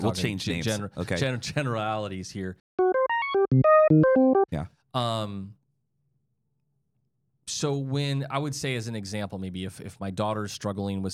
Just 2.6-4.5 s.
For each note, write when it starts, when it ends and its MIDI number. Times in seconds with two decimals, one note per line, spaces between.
2.79 2.92 66
2.94 3.06 72
3.09 3.21 82
3.22 3.34 85
3.34 3.45 67
3.52 3.61 48
3.64 3.87 75
3.90 4.03 51
4.04 4.15 72
4.16 4.33 60
4.35 4.43 67